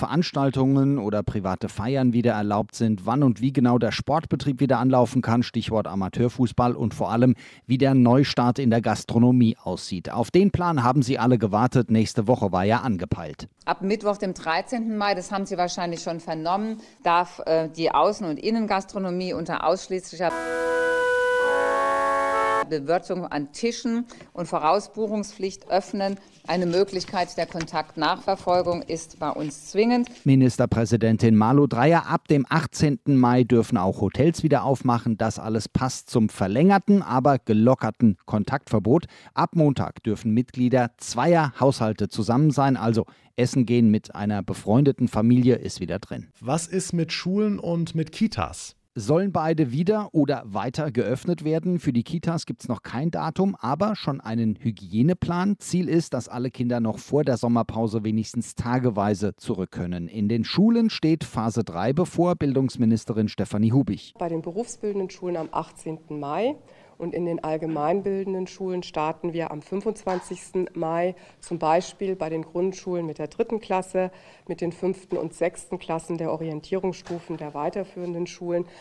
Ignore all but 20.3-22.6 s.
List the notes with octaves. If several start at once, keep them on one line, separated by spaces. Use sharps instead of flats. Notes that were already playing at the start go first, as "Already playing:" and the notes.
Already playing: B3 E4
B4
A3 C#4 F#4
A4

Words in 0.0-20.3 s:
Veranstaltungen oder private Feiern wieder erlaubt sind, wann und wie genau der Sportbetrieb wieder anlaufen kann, Stichwort Amateurfußball und vor allem, wie der Neustart in der Gastronomie aussieht. Auf den Plan haben Sie alle gewartet. Nächste Woche war ja angepeilt. Ab Mittwoch, dem 13. Mai, das haben Sie wahrscheinlich schon vernommen, darf äh, die Außen- und Innengastronomie unter ausschließlicher